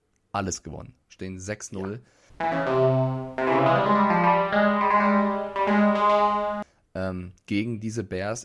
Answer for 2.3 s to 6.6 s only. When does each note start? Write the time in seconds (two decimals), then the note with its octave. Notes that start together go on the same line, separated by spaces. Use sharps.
2.40 E3
2.52 C#3
2.66 C3
3.38 C3
3.47 E3
3.52 C#3
3.66 G#3
3.76 G3
3.86 G#3
3.95 G3
4.10 F3
4.24 G3
4.52 G#3
4.81 G3
4.90 G#3
5.00 G3
5.56 G3
5.67 G#3
5.95 G#3
6.09 G#3